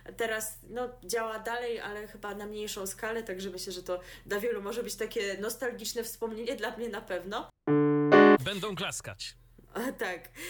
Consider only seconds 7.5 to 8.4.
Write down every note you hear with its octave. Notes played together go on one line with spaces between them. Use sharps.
D3
G#3 D4 F#4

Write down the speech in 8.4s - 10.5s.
Będą klaskać. A, tak.